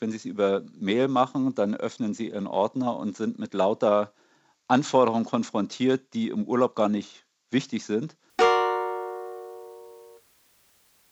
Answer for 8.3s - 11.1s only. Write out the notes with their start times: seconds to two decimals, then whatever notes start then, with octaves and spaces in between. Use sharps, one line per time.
8.39 F#4 A#4 D5 C6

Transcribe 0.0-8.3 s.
Wenn Sie es über Mail machen, dann öffnen Sie Ihren Ordner und sind mit lauter Anforderungen konfrontiert, die im Urlaub gar nicht wichtig sind.